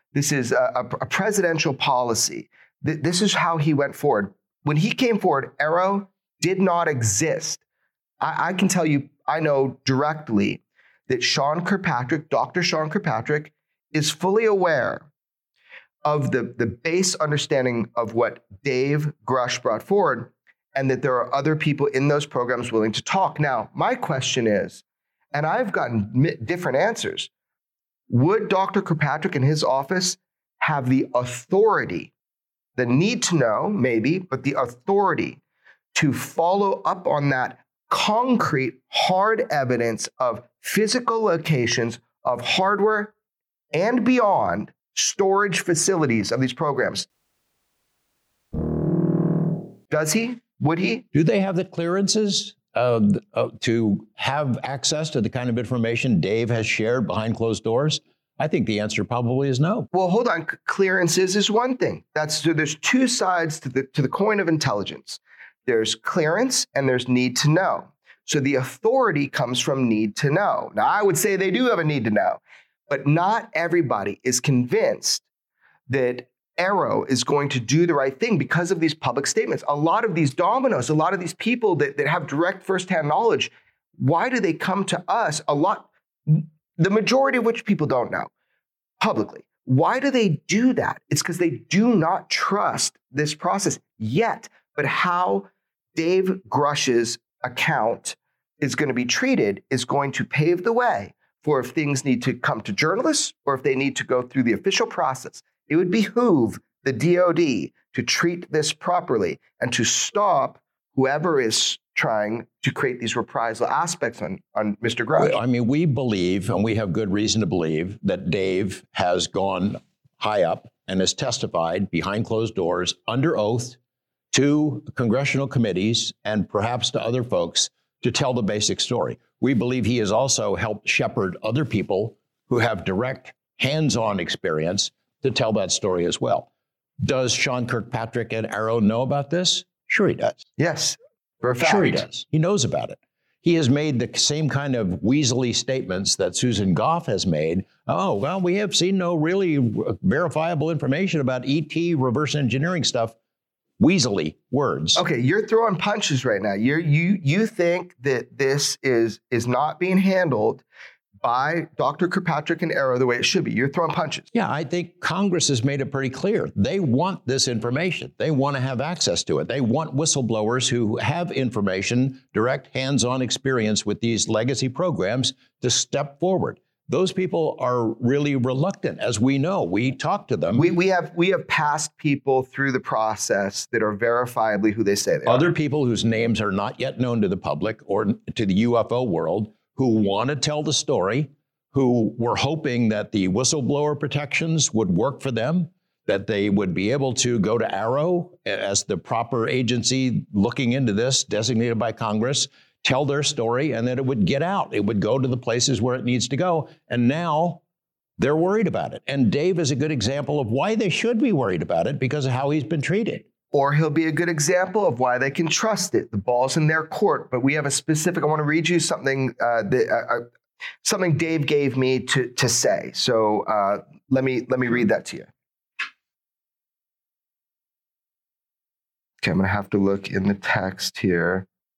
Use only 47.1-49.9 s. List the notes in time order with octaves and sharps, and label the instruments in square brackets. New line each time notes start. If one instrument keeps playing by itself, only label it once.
[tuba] D#1 [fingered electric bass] D#2 A#3
[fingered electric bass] D#3 F3